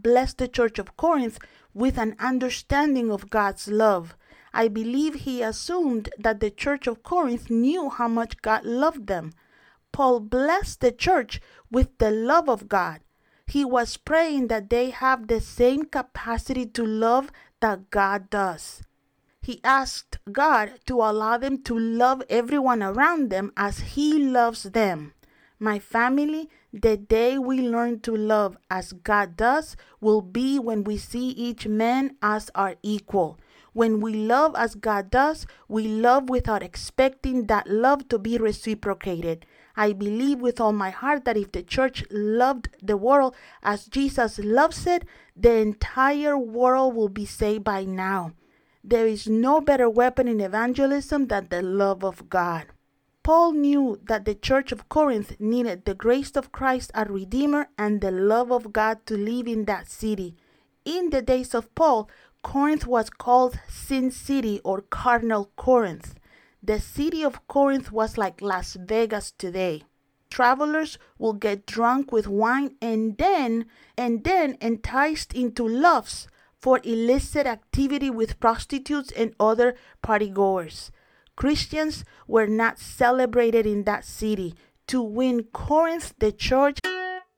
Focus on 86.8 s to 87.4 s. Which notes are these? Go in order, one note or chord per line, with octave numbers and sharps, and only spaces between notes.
F#4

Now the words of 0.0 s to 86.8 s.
bless the church of Corinth with an understanding of God's love. I believe he assumed that the church of Corinth knew how much God loved them. Paul blessed the church with the love of God. He was praying that they have the same capacity to love that God does. He asked God to allow them to love everyone around them as He loves them. My family, the day we learn to love as God does will be when we see each man as our equal. When we love as God does, we love without expecting that love to be reciprocated. I believe with all my heart that if the church loved the world as Jesus loves it, the entire world will be saved by now. There is no better weapon in evangelism than the love of God. Paul knew that the church of Corinth needed the grace of Christ our Redeemer and the love of God to live in that city. In the days of Paul, Corinth was called Sin City or Carnal Corinth. The city of Corinth was like Las Vegas today. Travelers will get drunk with wine and then and then enticed into loves for illicit activity with prostitutes and other partygoers. Christians were not celebrated in that city. To win Corinth, the church